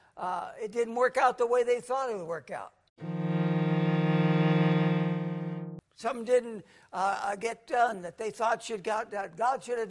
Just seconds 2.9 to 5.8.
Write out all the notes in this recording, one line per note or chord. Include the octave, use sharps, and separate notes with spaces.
D#3 F3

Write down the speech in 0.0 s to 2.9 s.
uh, it didn't work out the way they thought it would work out.